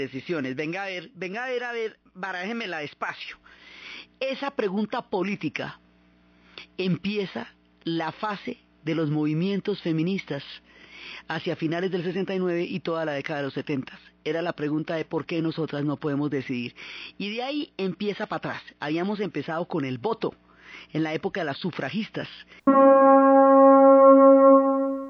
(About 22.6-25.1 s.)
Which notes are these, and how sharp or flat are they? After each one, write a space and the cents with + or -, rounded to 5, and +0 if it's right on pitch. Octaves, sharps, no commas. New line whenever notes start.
C#4 -35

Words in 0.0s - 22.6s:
decisiones? Venga a ver, venga a ver, a ver, barájemela despacio. Esa pregunta política empieza la fase de los movimientos feministas hacia finales del 69 y toda la década de los 70. Era la pregunta de por qué nosotras no podemos decidir. Y de ahí empieza para atrás. Habíamos empezado con el voto en la época de las sufragistas,